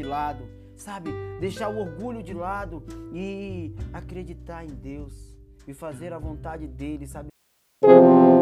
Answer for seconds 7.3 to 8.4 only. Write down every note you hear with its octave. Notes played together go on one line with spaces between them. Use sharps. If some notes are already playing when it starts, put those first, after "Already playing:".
E2 C3 F3 C4 G#4 C5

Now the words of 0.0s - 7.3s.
lado, sabe? Deixar o orgulho de lado e acreditar em Deus e fazer a vontade dele, sabe?